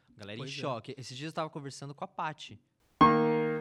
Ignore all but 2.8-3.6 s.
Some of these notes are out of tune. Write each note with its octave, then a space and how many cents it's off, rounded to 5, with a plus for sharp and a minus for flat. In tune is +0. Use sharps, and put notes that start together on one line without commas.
D#3 +0 A#3 +0 C#6 -35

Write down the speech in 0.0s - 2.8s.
Galera pois em choque. Esses dias eu tava conversando com a Paty,